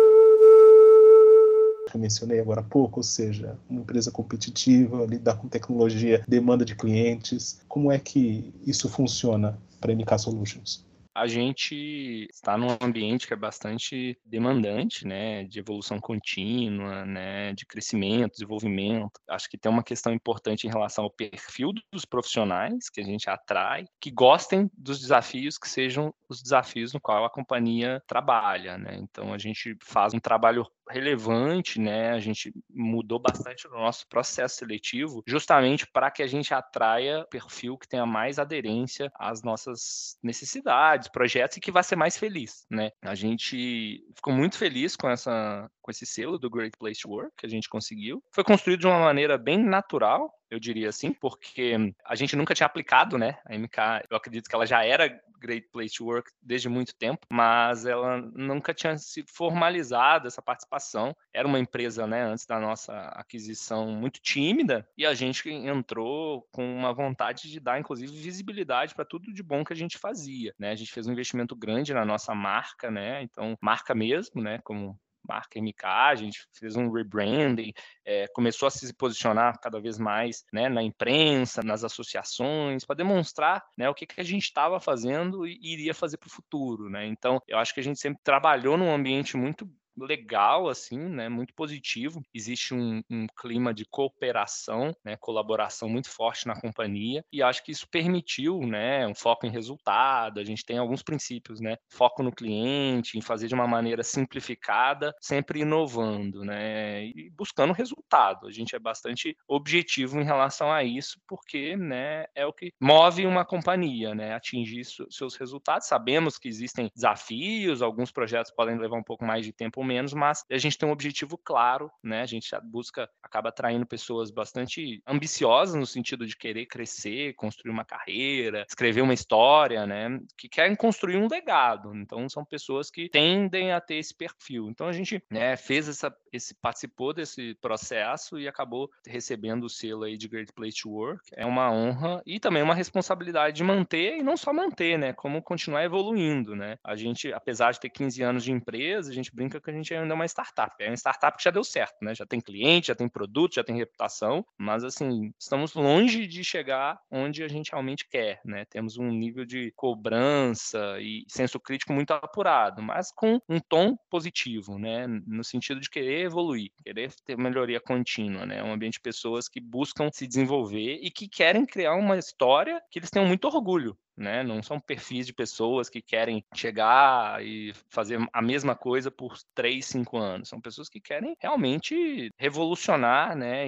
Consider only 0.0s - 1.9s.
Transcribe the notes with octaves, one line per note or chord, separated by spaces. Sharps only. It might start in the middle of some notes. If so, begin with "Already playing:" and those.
Already playing: A4
A4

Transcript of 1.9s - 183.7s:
que eu mencionei agora há pouco, ou seja, uma empresa competitiva, lidar com tecnologia, demanda de clientes? Como é que isso funciona para a MK Solutions? A gente está num ambiente que é bastante demandante, né, de evolução contínua, né, de crescimento, desenvolvimento. Acho que tem uma questão importante em relação ao perfil dos profissionais que a gente atrai, que gostem dos desafios que sejam os desafios no qual a companhia trabalha, né? Então a gente faz um trabalho relevante, né? A gente mudou bastante o nosso processo seletivo, justamente para que a gente atraia perfil que tenha mais aderência às nossas necessidades, projetos e que vá ser mais feliz, né? A gente ficou muito feliz com essa com esse selo do Great Place to Work que a gente conseguiu. Foi construído de uma maneira bem natural, eu diria assim, porque a gente nunca tinha aplicado, né? A MK, eu acredito que ela já era Great Place to Work desde muito tempo, mas ela nunca tinha se formalizado essa participação. Era uma empresa, né, antes da nossa aquisição, muito tímida, e a gente entrou com uma vontade de dar, inclusive, visibilidade para tudo de bom que a gente fazia, né? A gente fez um investimento grande na nossa marca, né? Então, marca mesmo, né, como marca MK, a gente fez um rebranding, é, começou a se posicionar cada vez mais né, na imprensa, nas associações, para demonstrar né, o que, que a gente estava fazendo e iria fazer para o futuro. Né? Então, eu acho que a gente sempre trabalhou num ambiente muito legal, assim, né, muito positivo. Existe um, um, clima de cooperação, né, colaboração muito forte na companhia, e acho que isso permitiu, né, um foco em resultado. A gente tem alguns princípios, né, foco no cliente, em fazer de uma maneira simplificada, sempre inovando, né, e buscando resultado. A gente é bastante objetivo em relação a isso, porque, né, é o que move uma companhia, né, atingir seus resultados. Sabemos que existem desafios, alguns projetos podem levar um pouco mais de tempo menos, mas a gente tem um objetivo claro, né? A gente busca, acaba atraindo pessoas bastante ambiciosas no sentido de querer crescer, construir uma carreira, escrever uma história, né? Que querem construir um legado. Então são pessoas que tendem a ter esse perfil. Então a gente né, fez essa, esse participou desse processo e acabou recebendo o selo aí de Great Place to Work. É uma honra e também uma responsabilidade de manter e não só manter, né? Como continuar evoluindo, né? A gente, apesar de ter 15 anos de empresa, a gente brinca que a gente ainda é uma startup. É uma startup que já deu certo, né? Já tem cliente, já tem produto, já tem reputação, mas assim, estamos longe de chegar onde a gente realmente quer, né? Temos um nível de cobrança e senso crítico muito apurado, mas com um tom positivo, né? No sentido de querer evoluir, querer ter melhoria contínua, né? Um ambiente de pessoas que buscam se desenvolver e que querem criar uma história que eles tenham muito orgulho, né? Não são perfis de pessoas que querem chegar e fazer a mesma coisa por três, cinco anos. São pessoas que querem realmente revolucionar, né?